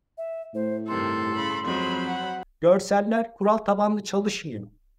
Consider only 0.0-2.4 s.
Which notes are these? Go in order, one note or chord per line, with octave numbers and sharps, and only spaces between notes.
E5
A2 C5
G2 C3 D#3 A4 C6
C#3 B5
F2 F#3 G#3 C5 B5
F#5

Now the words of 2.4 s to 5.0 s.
görseller kural tabanlı çalışmıyor.